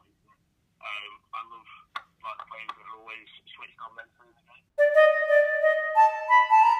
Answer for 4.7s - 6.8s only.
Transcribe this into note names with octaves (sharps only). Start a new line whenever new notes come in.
D5
D#5
D5
D#5
A5
B5
A5
A#5